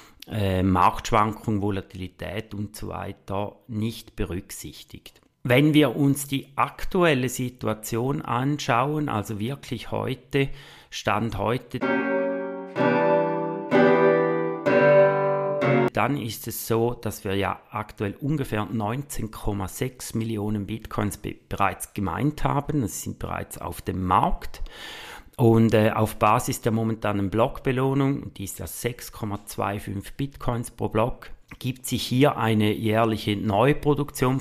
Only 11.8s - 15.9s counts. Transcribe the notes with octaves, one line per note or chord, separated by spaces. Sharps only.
F#3 A#3 C#4 G4
E3 G3 B3 D4
E3 B3 D4 G4
D3 G3 B3
C#3 F#3 A#3